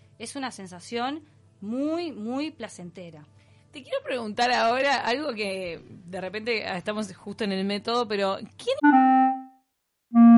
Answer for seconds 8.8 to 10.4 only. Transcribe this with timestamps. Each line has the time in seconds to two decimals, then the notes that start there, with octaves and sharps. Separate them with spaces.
8.84 D4
8.92 C4
10.14 A#3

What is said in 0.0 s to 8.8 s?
Es una sensación muy, muy placentera. Te quiero preguntar ahora algo que de repente estamos justo en el método, pero ¿quién